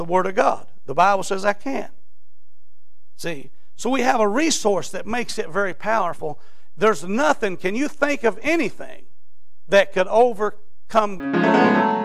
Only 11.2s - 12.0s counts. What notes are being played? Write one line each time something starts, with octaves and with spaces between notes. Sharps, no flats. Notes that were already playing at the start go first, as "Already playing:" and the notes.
Already playing: C#3
F3 G#3
F#3 A3
G#3 B3
G#3 B3
F#3 A3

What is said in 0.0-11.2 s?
the Word of God. The Bible says I can. See, so we have a resource that makes it very powerful. There's nothing, can you think of anything that could overcome